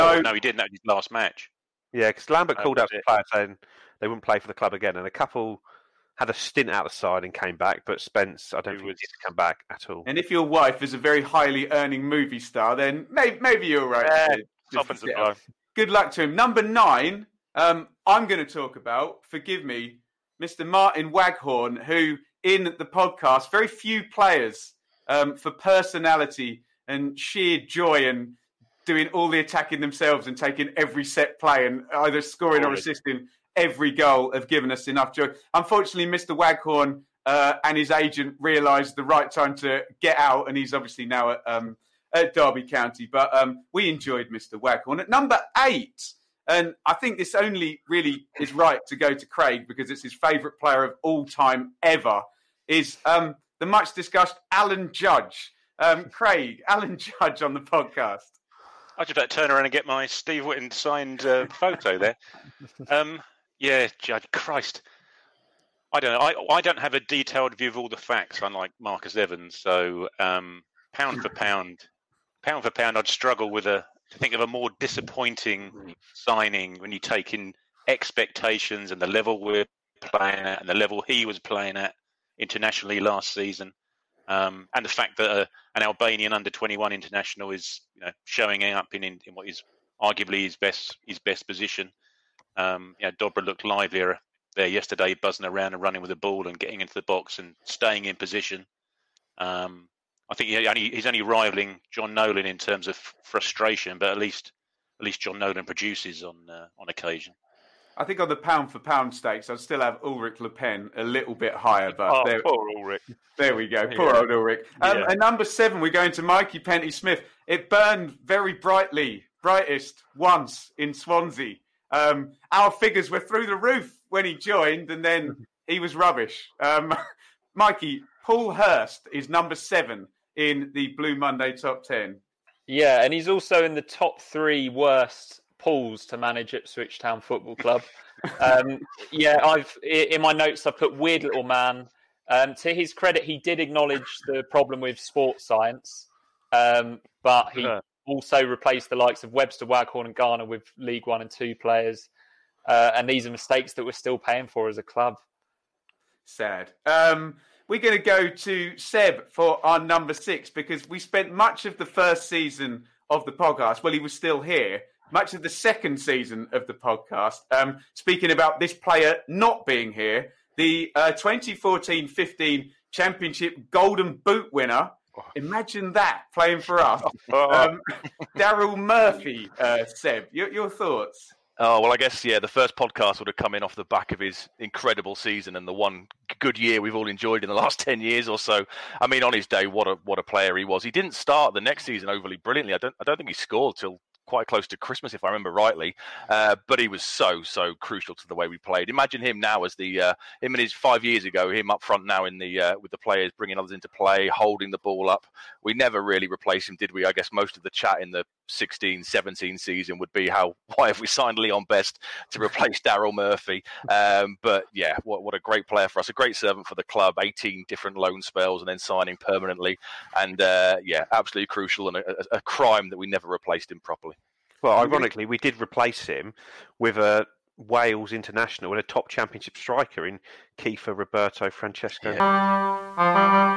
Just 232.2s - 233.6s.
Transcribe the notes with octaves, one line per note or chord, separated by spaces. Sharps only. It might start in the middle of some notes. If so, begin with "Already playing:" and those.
Already playing: G3
F3
G3
G3